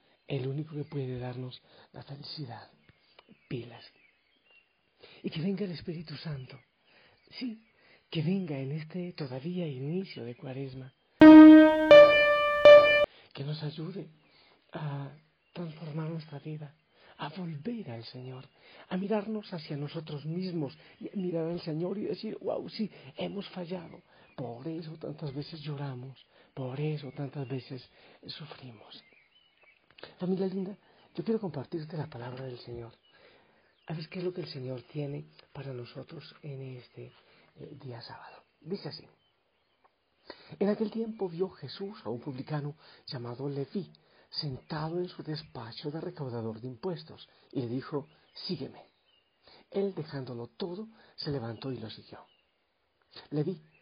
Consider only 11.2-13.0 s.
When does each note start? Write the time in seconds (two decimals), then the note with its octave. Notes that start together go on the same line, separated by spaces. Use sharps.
11.21 D#4
11.91 D5
12.65 D5